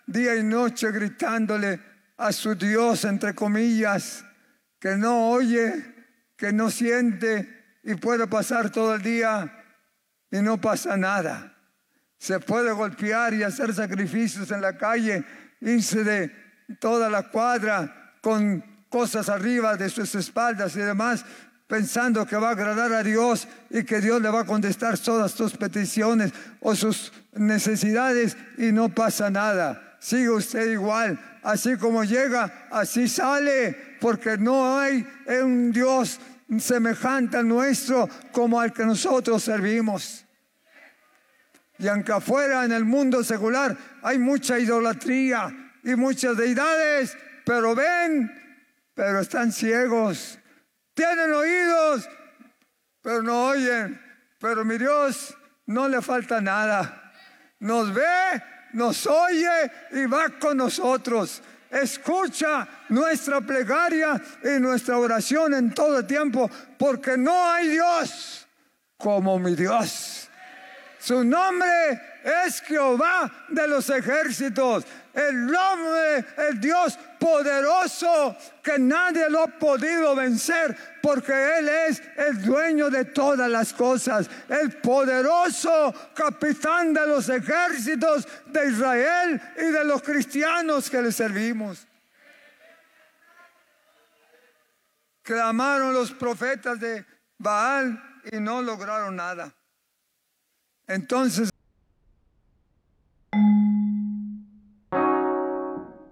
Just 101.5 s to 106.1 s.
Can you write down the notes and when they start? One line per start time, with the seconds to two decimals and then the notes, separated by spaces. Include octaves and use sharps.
103.33 G#3
104.92 F#3 C#4 D#4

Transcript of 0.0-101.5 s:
día y noche gritándole a su Dios, entre comillas, que no oye, que no siente y puede pasar todo el día y no pasa nada. Se puede golpear y hacer sacrificios en la calle, irse de toda la cuadra con cosas arriba de sus espaldas y demás, pensando que va a agradar a Dios y que Dios le va a contestar todas tus peticiones o sus necesidades y no pasa nada. Sigue usted igual, así como llega, así sale, porque no hay un Dios semejante al nuestro como al que nosotros servimos. Y aunque afuera en el mundo secular hay mucha idolatría y muchas deidades, pero ven, pero están ciegos tienen oídos, pero no oyen. Pero mi Dios no le falta nada. Nos ve, nos oye y va con nosotros. Escucha nuestra plegaria y nuestra oración en todo tiempo, porque no hay Dios como mi Dios. Su nombre es Jehová de los ejércitos el nombre, el Dios poderoso que nadie lo ha podido vencer porque Él es el dueño de todas las cosas, el poderoso capitán de los ejércitos de Israel y de los cristianos que le servimos. Clamaron los profetas de Baal y no lograron nada. Entonces,